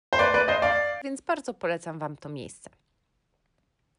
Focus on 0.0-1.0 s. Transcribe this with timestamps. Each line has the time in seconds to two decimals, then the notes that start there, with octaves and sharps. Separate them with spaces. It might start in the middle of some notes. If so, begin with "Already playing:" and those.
0.13 C5
0.19 B4 D5
0.34 B4 D5
0.48 C5 D#5
0.62 D5 F5